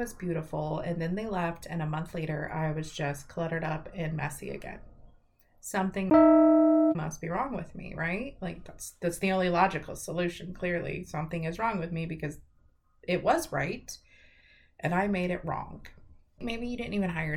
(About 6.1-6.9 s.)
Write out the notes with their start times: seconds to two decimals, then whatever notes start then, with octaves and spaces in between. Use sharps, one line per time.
6.11 D#4 E5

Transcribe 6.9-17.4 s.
must be wrong with me, right? Like that's that's the only logical solution. Clearly, something is wrong with me because it was right and I made it wrong. Maybe you didn't even hire